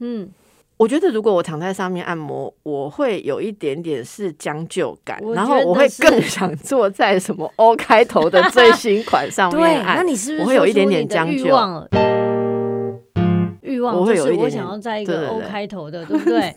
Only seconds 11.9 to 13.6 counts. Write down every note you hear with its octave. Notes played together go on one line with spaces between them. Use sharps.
A#2 G3 A#3 D#5 A5
G#2 F3